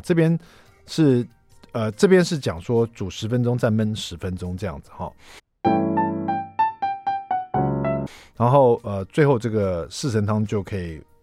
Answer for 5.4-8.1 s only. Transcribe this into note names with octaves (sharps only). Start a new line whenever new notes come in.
G2 E3 A3 C#4 E4 G5
A5
G5
A5
G5
G5
F#5
C#2 C#3 F#3 C#4 F#5
E5